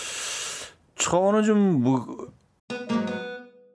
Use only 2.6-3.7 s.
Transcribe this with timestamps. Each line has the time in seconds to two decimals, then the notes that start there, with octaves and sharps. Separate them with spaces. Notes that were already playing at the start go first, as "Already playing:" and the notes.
2.70 B3
2.89 G#2 A#3
2.93 F#3
3.07 B3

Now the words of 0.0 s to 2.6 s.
저는 좀 뭐